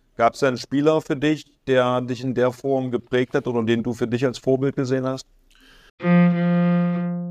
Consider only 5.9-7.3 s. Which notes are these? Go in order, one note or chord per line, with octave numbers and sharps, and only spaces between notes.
F3
F3